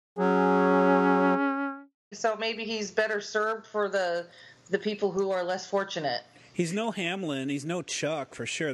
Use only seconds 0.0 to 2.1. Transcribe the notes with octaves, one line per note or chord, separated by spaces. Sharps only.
F#3 C#4 G#4